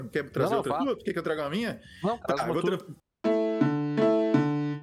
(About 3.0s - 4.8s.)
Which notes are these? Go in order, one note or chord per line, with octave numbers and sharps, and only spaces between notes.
A3 E4
D3
A3 E4
D3